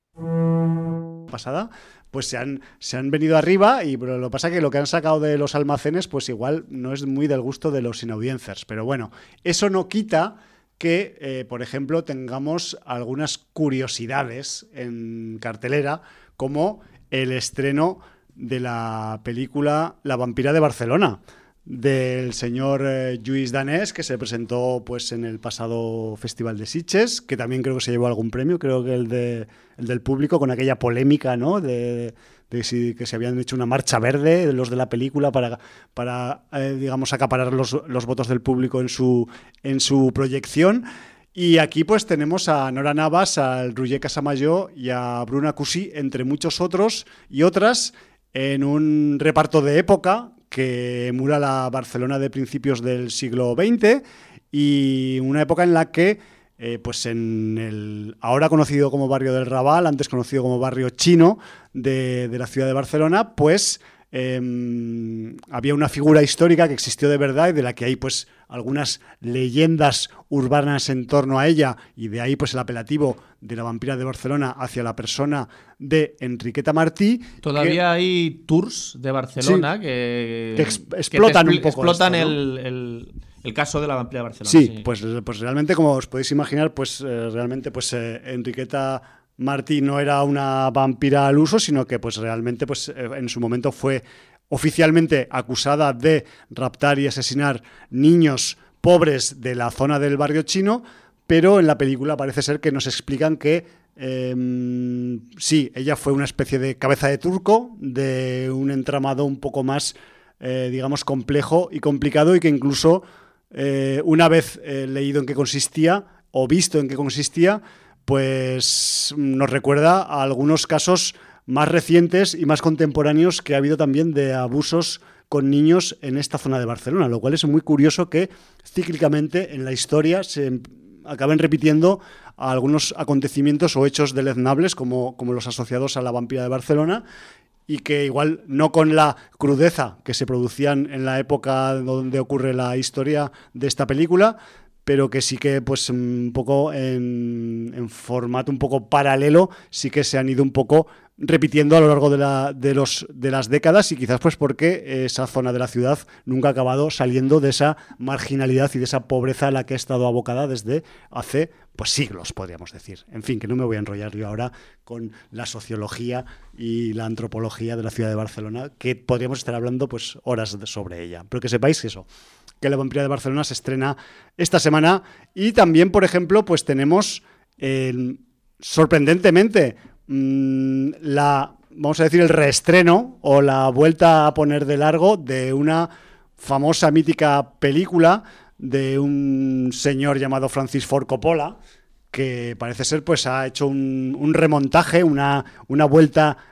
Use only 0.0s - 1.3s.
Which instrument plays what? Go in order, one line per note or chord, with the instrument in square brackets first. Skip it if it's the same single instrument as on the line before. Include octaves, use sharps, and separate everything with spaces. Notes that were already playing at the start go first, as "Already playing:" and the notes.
[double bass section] E3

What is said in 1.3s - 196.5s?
pasada, pues se han, se han venido arriba y pero lo que pasa es que lo que han sacado de los almacenes pues igual no es muy del gusto de los inaudiencers. Pero bueno, eso no quita que, eh, por ejemplo, tengamos algunas curiosidades en cartelera como el estreno de la película La vampira de Barcelona del señor eh, Lluís Danés, que se presentó pues en el pasado Festival de Sitges, que también creo que se llevó algún premio, creo que el, de, el del público, con aquella polémica, ¿no? De, de que se habían hecho una marcha verde, los de la película, para, para eh, digamos, acaparar los, los, votos del público en su, en su proyección. Y aquí pues tenemos a Nora Navas, al Roger Casamayor y a Bruna Cusí, entre muchos otros y otras, en un reparto de época que emula la Barcelona de principios del siglo XX y una época en la que, eh, pues en el ahora conocido como barrio del Raval, antes conocido como barrio chino de, la ciudad de Barcelona, pues Em, había una figura histórica que existió de verdad y de la que hay pues algunas leyendas urbanas en torno a ella y de ahí pues el apelativo de la vampira de Barcelona hacia la persona de Enriqueta Martí. Todavía hay tours de Barcelona que, explotan un poco. Explotan el, caso de la vampira de Barcelona. Sí, Pues, pues realmente como os podéis imaginar, pues eh, realmente pues eh, Enriqueta Martí no era una vampira al uso, sino que pues realmente pues eh, en su momento fue oficialmente acusada de raptar y asesinar niños pobres de la zona del barrio chino, pero en la película parece ser que nos explican que eh, sí, ella fue una especie de cabeza de turco, de un entramado un poco más, eh, digamos, complejo y complicado y que incluso eh, una vez eh, leído en qué consistía o visto en qué consistía, pues nos recuerda a algunos casos más recientes y más contemporáneos que ha habido también de abusos con niños en esta zona de Barcelona, lo cual es muy curioso que cíclicamente en la historia se acaben repitiendo algunos acontecimientos o hechos deleznables como, como los asociados a la vampira de Barcelona y que igual no con la crudeza que se producían en la época donde ocurre la historia de esta película, pero que sí que pues un poco en, en, formato un poco paralelo sí que se han ido un poco repitiendo a lo largo de, la, de, los, de las décadas y quizás pues porque esa zona de la ciudad nunca ha acabado saliendo de esa marginalidad y de esa pobreza a la que ha estado abocada desde hace pues siglos, podríamos decir. En fin, que no me voy a enrollar yo ahora con la sociología y la antropología de la ciudad de Barcelona, que podríamos estar hablando pues horas sobre ella. Pero que sepáis eso, que La Vampira de Barcelona se estrena esta semana y también, por ejemplo, pues tenemos sorprendentemente mmm, la, vamos a decir, el reestreno o la vuelta a poner de largo de una famosa, mítica película de un señor llamado Francis Ford Coppola, que parece ser, pues ha hecho un, remontaje, una, una vuelta